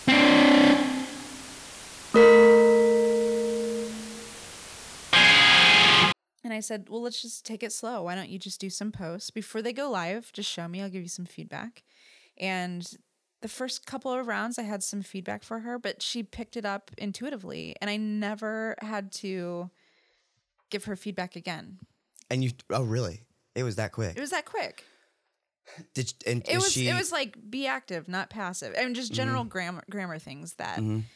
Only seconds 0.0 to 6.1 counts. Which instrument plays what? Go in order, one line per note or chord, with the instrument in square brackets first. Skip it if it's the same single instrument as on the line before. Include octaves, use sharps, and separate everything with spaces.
[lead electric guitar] C4 D4
[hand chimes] A3 A#4 B6
[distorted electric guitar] F3 G#4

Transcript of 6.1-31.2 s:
and I said, well, let's just take it slow. Why don't you just do some posts before they go live? Just show me. I'll give you some feedback. And the first couple of rounds, I had some feedback for her, but she picked it up intuitively. And I never had to give her feedback again. And you? Oh, really? It was that quick. It was that quick. Did and it was she? it was like be active not passive i mean just general grammar grammar things that